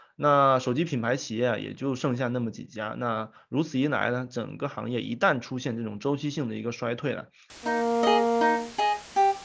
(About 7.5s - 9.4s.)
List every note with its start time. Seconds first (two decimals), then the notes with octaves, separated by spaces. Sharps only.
7.65 A#3 D#4
8.03 G#4 D#5
8.41 D#4
8.78 G#4 D#5
9.16 G4